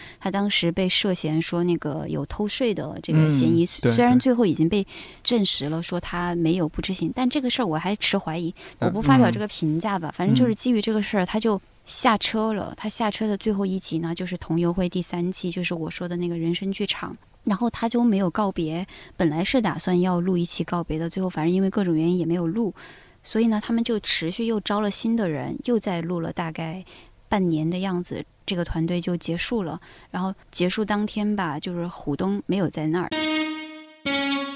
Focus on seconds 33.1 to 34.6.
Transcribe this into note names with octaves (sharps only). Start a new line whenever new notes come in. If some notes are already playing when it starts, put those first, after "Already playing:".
D#4
C#4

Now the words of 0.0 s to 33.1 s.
他当时被涉嫌说那个有偷税的这个嫌疑，虽然最后已经被证实了，说他没有不知情，但这个事儿我还持怀疑。我不发表这个评价吧，反正就是基于这个事儿，他就下车了。他下车的最后一集呢，就是《同游会》第三季，就是我说的那个人生剧场。然后他就没有告别，本来是打算要录一期告别的，最后反正因为各种原因也没有录。所以呢，他们就持续又招了新的人，又在录了大概半年的样子，这个团队就结束了。然后结束当天吧，就是虎东没有在那儿。